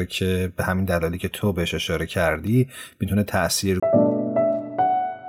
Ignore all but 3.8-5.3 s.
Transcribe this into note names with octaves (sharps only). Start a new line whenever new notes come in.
E5
B2 A3 D4 D5
E5
F#5